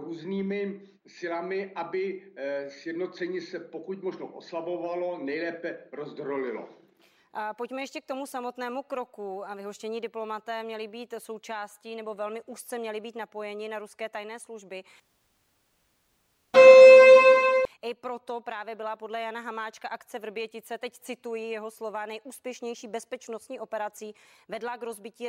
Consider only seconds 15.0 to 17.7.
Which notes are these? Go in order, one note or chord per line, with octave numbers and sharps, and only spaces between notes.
C5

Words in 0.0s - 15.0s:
různými silami, aby eh, sjednocení se pokud možno oslabovalo, nejlépe rozdrolilo. A pojďme ještě k tomu samotnému kroku. A vyhoštění diplomaté měli být součástí nebo velmi úzce měli být napojeni na ruské tajné služby.